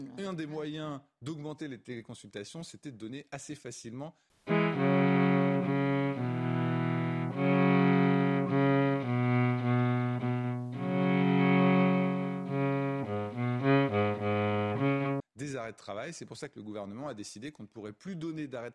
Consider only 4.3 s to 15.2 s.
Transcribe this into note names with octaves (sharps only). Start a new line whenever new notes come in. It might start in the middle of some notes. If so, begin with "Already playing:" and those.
E3 G#3
C#3 F#3
C#3
B2 E3
C#3 F#3
C#3
B2
B2
B2
C#3 F#3
C#3
G#2
B2
C#3
G#2
G#2
C#3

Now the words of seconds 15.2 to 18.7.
des arrêts de travail. C'est pour ça que le gouvernement a décidé qu'on ne pourrait plus donner d'arrêt de